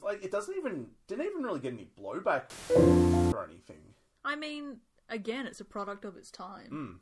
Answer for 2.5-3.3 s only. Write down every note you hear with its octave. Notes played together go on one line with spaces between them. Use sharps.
B4
F2 D3 F3 C5
F5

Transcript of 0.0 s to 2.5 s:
like it doesn't even didn't even really get any blowback